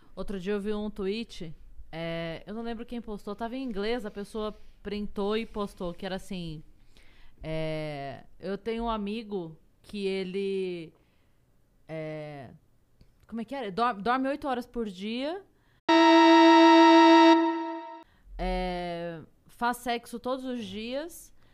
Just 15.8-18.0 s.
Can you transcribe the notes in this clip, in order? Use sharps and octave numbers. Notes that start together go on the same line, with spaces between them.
E4 A#5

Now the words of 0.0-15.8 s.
Outro dia eu vi um tweet, é, eu não lembro quem postou, tava em inglês, a pessoa printou e postou, que era assim. é, eu tenho um amigo que ele. é, como é que era? Dorme, dorme 8 horas por dia,